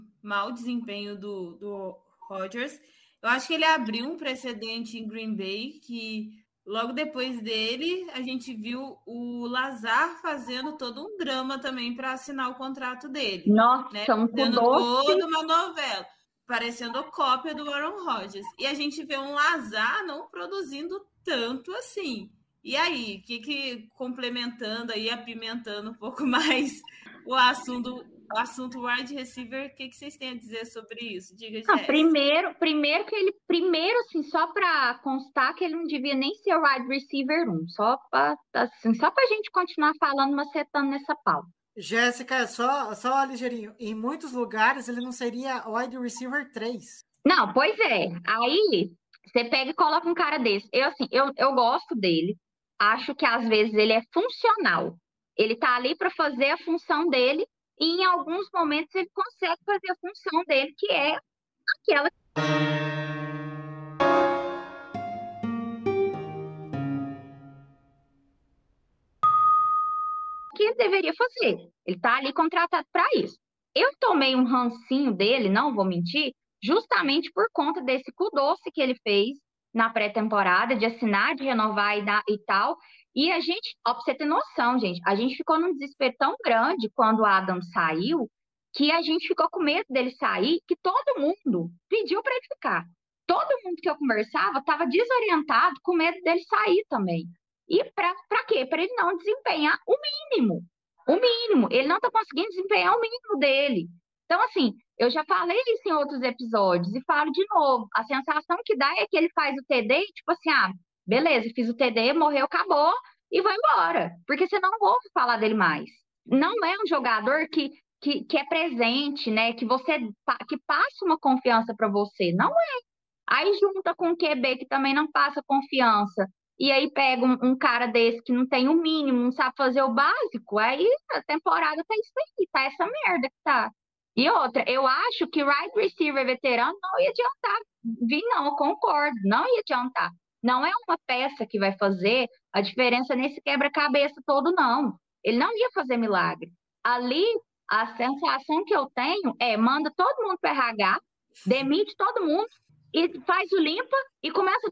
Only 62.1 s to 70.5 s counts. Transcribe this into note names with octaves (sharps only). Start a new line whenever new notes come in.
D3 D#3 A#4
F#2 D#4 F4 C#5 G#5
F5
A#3
G4
D#3
C#3
D#6